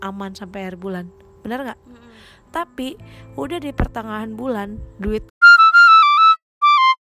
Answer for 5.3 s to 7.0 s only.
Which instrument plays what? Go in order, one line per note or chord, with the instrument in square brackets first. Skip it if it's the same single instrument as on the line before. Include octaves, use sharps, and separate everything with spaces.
[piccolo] F6
E6
F6
E6
D6
E6
D6
C6